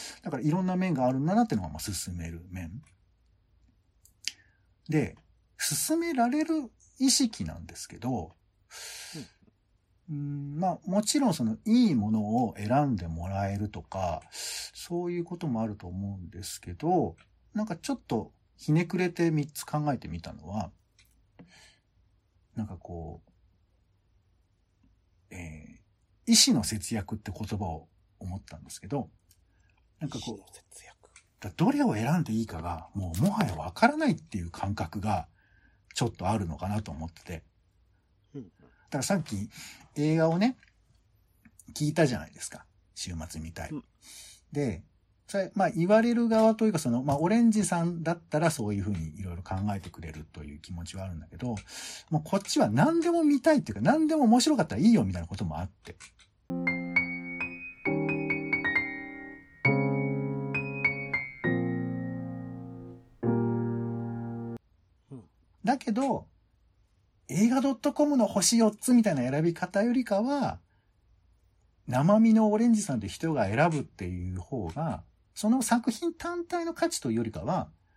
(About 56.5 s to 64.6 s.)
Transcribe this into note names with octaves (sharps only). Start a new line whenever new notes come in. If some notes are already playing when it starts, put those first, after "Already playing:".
Already playing: F3 C4
C7
C#7
D#7
D#3 G3 C#4 C#7
D#7
C#7
C#7
A#6
C7
C#3 G#3 C4 C#7
D#7
C#7
C7
A#2 F3 C4 A#6
A#2 G3 A#3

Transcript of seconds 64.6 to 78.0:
うんだけど、映画 .com の星4つみたいな選び方よりかは、生身のオレンジさんで人が選ぶっていう方が、その作品単体の価値というよりかは、